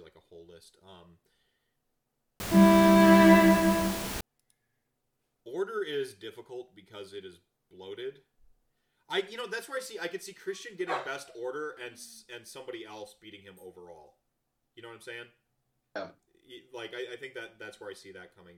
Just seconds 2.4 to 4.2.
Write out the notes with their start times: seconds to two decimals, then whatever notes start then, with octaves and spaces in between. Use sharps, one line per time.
2.52 G3 E4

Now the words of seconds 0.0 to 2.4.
like a whole list. Um,